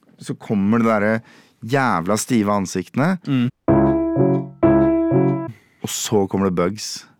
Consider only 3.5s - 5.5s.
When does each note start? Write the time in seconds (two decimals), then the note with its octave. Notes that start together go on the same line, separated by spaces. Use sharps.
3.68 C#2 E4
4.16 C#3 F#3
4.63 C#2 E4
5.11 C#3 F#3